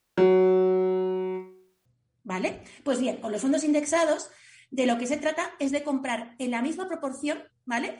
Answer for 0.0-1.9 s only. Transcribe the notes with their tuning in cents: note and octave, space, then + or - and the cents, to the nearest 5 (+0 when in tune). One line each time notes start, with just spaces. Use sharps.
F#3 +10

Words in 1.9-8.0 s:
¿Vale? Pues bien, con los fondos indexados, de lo que se trata es de comprar en la misma proporción, ¿vale?